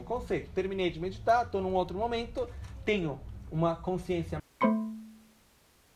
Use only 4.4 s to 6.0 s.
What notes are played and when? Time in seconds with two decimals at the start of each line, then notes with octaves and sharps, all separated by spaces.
4.61 A3 C5 B5 C6 C#7